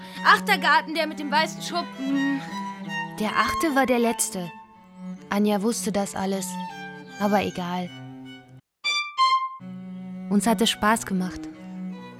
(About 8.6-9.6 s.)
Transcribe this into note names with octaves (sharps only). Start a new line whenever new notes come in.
D6
C6